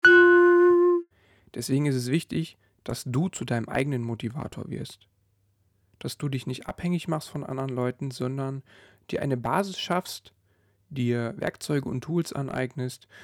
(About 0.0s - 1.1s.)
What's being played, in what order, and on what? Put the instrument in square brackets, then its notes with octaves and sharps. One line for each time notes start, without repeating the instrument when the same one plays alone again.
[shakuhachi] F4 [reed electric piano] F#6